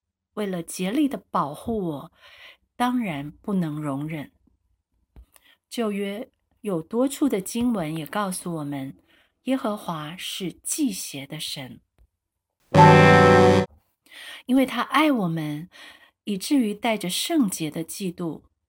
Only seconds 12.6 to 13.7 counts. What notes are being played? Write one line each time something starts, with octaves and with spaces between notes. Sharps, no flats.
G2 B2 D#3 F#3 C4 A5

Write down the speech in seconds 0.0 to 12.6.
为了竭力的保护我，当然不能容忍。旧约有多处的经文也告诉我们，耶和华是祭邪的神。